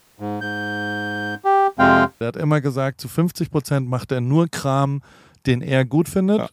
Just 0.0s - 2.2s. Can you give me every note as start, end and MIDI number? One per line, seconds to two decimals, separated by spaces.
0.20 0.40 44
0.41 1.35 44
0.41 1.35 91
1.45 1.67 67
1.79 2.04 41
1.79 2.04 48
1.79 2.04 56
1.79 2.04 60
1.79 2.04 77
1.79 2.04 79